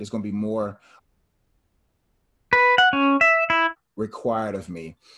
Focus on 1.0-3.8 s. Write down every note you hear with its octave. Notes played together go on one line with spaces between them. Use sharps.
B4
F#5
C#4
E5
E4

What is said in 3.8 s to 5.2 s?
required of me.